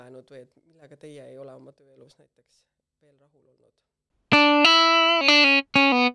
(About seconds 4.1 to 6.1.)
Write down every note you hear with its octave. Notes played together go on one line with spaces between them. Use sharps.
D4
E4
C#4
D4
C#4
C#4
B3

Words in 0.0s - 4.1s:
jäänud või et millega teie ei ole oma tööelus näiteks veel rahul olnud?